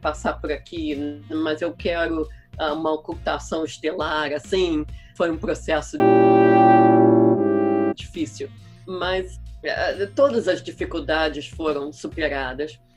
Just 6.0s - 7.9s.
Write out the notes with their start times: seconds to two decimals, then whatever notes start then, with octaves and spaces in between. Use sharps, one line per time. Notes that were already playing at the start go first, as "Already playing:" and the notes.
Already playing: A#2 G3 C#4 E4 G4
7.33 G#2 G3 C#4 E4 G4